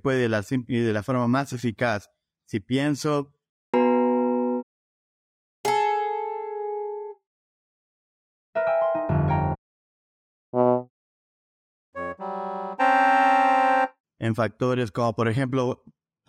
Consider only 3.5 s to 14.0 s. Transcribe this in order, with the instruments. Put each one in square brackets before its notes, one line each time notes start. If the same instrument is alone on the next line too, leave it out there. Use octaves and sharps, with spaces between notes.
[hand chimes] B3 F#4 B4 G#5 A#5
[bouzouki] G#4 A4
[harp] A#4 B4 E5
G5 G#5 E6
C6
D#4
G1 F2
C#5 F5 G5 A#5
[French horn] B2
[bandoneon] F2 C#5
F#3 G3
C4 C#4 C5 G5 A5 A#5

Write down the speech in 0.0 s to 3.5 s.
puede y de la forma más eficaz. Si pienso